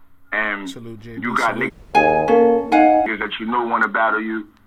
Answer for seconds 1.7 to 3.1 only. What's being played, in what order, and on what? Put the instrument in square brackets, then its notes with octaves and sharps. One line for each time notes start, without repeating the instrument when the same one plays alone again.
[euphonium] D#2 [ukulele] G#4 G#5
[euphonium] A#3 [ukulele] C#4 A4
[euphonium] D#4 [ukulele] F5 F#5 G#5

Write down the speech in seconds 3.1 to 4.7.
niggas that you know want to battle you,